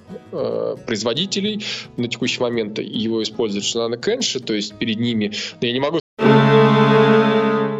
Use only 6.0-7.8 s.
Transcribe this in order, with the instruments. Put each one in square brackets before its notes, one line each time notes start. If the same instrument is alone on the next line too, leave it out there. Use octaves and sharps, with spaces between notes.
[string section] C#3 G#3 A3